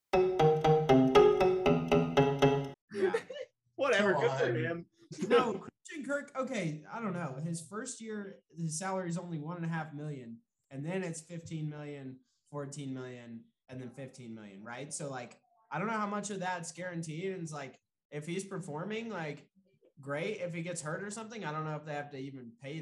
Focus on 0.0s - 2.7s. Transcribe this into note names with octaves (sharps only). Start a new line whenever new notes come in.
F#3
D#3
D#3
C3
F#3 G#4
F#3
E2
E2
C#3
C#3